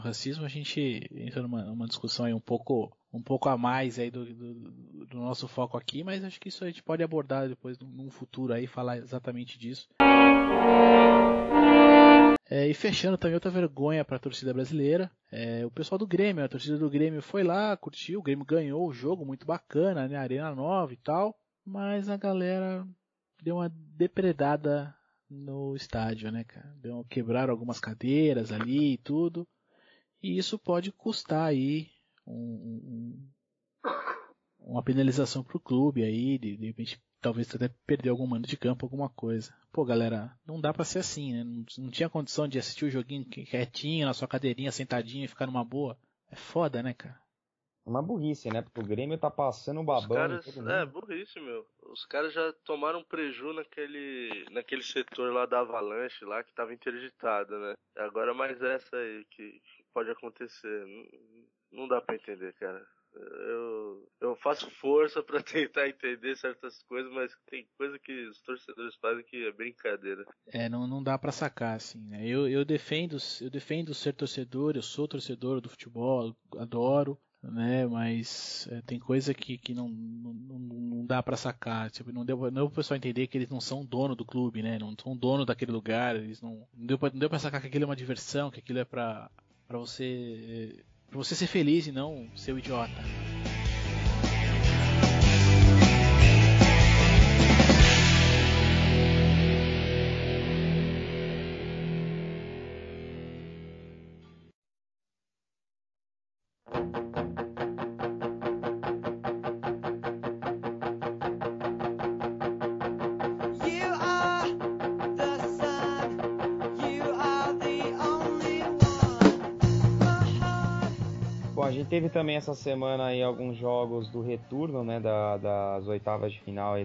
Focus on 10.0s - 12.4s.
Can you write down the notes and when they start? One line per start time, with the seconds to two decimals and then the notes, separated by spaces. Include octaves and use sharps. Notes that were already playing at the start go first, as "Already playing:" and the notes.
Already playing: B2 G3 A#3 C#4
10.48 F#2 D3 G3 A#3
11.51 E3 G3 A#3 D4